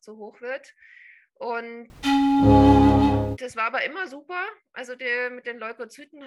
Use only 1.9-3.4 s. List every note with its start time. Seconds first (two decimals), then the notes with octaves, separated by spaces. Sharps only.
2.04 C#4
2.40 C#2 G#2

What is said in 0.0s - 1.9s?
zu hoch wird. Und